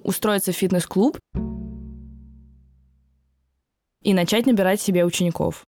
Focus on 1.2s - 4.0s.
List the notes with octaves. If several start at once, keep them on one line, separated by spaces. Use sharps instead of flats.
C2 F#3 A3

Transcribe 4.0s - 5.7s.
и начать набирать себе учеников.